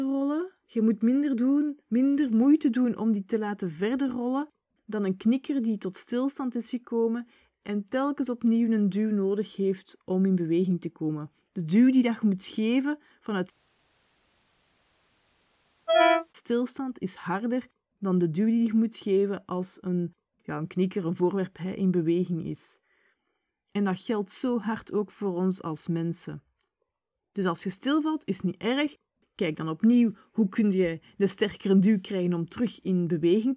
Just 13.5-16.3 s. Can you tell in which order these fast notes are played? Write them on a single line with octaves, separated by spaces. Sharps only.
E5 F4 E4